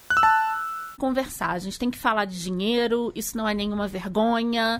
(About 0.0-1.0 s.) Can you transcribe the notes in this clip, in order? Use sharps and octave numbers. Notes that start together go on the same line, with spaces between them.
F#6
E6
A5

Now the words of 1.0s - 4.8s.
conversar, a gente tem que falar de dinheiro, isso não é nenhuma vergonha.